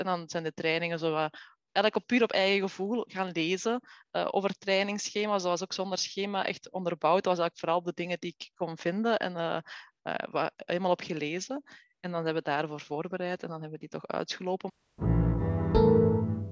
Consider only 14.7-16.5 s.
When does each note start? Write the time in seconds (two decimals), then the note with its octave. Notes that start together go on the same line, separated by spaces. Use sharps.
14.99 A#1 E3
15.38 E2 G2 E3
15.75 A2 A4 A#4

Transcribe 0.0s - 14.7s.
En dan zijn de trainingen zo wat eigenlijk puur op eigen gevoel gaan lezen uh, over trainingsschema's. Dat was ook zonder schema echt onderbouwd. Dat was eigenlijk vooral de dingen die ik kon vinden en uh, helemaal op gelezen. En dan hebben we daarvoor voorbereid en dan hebben we die toch uitgelopen.